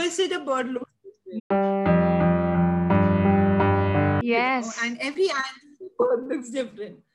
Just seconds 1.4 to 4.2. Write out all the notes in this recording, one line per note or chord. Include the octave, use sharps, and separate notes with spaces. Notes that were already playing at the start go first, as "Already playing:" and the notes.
G3
F2
F2
F2
G2
G3
G2
D3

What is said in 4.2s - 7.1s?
you Yes. know, and every animal bird looks different.